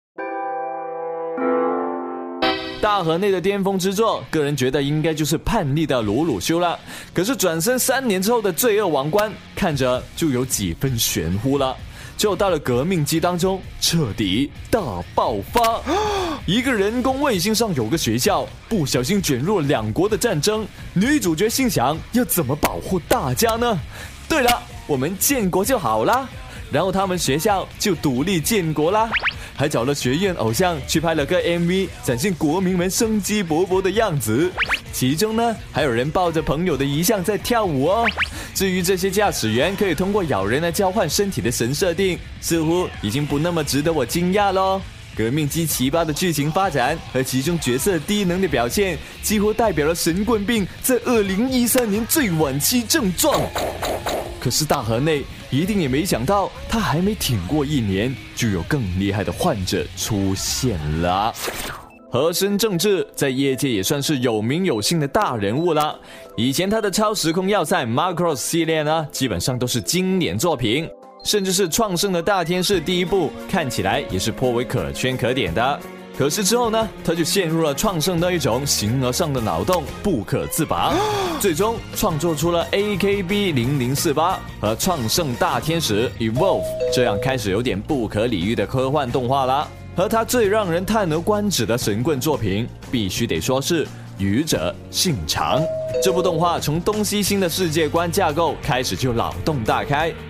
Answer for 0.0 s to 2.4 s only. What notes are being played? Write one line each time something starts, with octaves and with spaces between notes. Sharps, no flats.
E3 E4 G4 C5 G5
E3 C4 F4 A4
D3
C3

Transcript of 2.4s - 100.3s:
大河内的巅峰之作，个人觉得应该就是叛逆的鲁鲁修了。可是转身三年之后的罪恶王冠，看着就有几分玄乎了。就到了革命机当中，彻底大爆发。一个人工卫星上有个学校，不小心卷入了两国的战争。女主角心想，要怎么保护大家呢？对了，我们建国就好啦。然后他们学校就独立建国啦。还找了学院偶像去拍了个 MV，展现国民们生机勃勃的样子。其中呢，还有人抱着朋友的遗像在跳舞哦。至于这些驾驶员可以通过咬人来交换身体的神设定，似乎已经不那么值得我惊讶喽。革命机奇葩的剧情发展和其中角色低能的表现，几乎代表了神棍病在二零一三年最晚期症状。可是大河内一定也没想到，他还没挺过一年，就有更厉害的患者出现了。和珅正治在业界也算是有名有姓的大人物了。以前他的超时空要塞 Macross 系列呢，基本上都是经典作品，甚至是创圣的大天使第一部，看起来也是颇为可圈可点的。可是之后呢，他就陷入了创圣那一种形而上的脑洞，不可自拔，最终创作出了 AKB 零零四八和创圣大天使 Evolve 这样开始有点不可理喻的科幻动画啦。和他最让人叹为观止的神棍作品，必须得说是《愚者信长》。这部动画从东西星的世界观架构开始就脑洞大开。